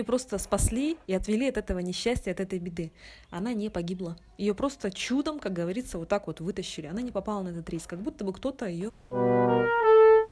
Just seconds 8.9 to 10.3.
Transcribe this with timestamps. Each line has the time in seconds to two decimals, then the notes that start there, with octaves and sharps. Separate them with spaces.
9.13 B2 G3 B4
9.48 A#4
9.82 A4